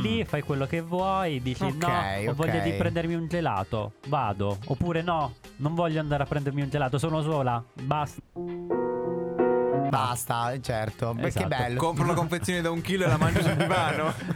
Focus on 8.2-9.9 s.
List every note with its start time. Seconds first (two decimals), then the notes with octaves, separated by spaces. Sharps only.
8.36 F3
8.70 B3 F#4 A#4
9.05 F3
9.39 B3 F#4 A#4
9.72 C#3